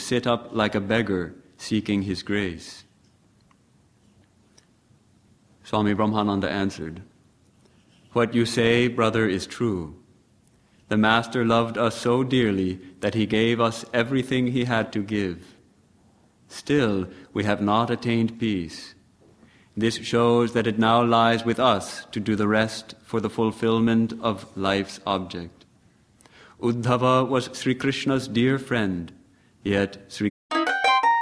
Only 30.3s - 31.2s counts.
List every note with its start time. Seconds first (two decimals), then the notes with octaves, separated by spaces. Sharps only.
30.51 D#4 E4
30.67 F#5 G5
30.84 G5 C6
31.03 A#5